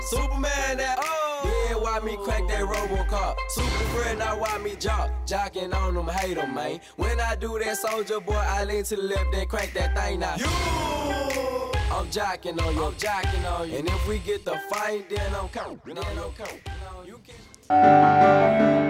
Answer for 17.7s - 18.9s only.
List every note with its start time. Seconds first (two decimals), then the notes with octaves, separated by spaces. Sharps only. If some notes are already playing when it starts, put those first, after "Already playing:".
Already playing: G2 F#5
17.82 D3 G3 D4 G4
18.02 G2
18.21 D3 G3 D4 G4
18.40 D2 E5
18.59 D3 G3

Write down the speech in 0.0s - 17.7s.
Superman. That. Yeah, why me crank that Robocop? Super friend, now why me jock? Jocking on them, hate them, man. When I do that soldier boy, I lean to the left, then crank that thing now. You! I'm jocking on you, I'm jocking on you. And if we get the fight, then I'm coming, then I'm coming. You can...